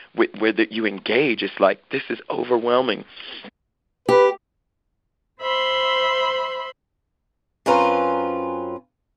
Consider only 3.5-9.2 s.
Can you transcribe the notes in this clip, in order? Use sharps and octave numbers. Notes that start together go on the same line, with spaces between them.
G4 B4
C5 E5 B5 C6
F#2 C4 C#4 F4 B4 A#5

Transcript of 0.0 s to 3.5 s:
where, where that you engage. It's like this is overwhelming.